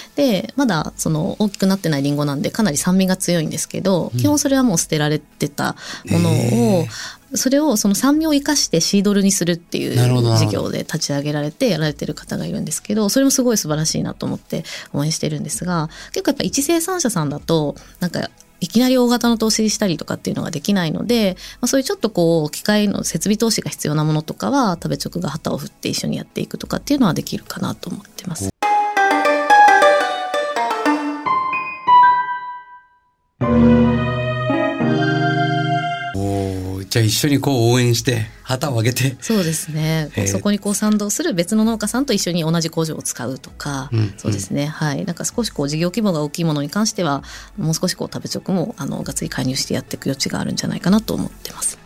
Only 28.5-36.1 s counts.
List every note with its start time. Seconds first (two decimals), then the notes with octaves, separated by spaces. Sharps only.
28.62 G#4
28.97 G4
29.11 D4
29.25 D5
29.50 G#5
29.68 G4
29.82 D5
30.00 F#5
30.34 D5
30.56 A#3
30.70 A4
30.85 D4
31.26 C6
31.53 D#7
31.87 B5
32.03 G6
33.41 D#2 B2 A#3 B4 D5 C6
33.82 D#5
34.50 C#4 E4
34.80 C3 D#3 A#3 F5 G6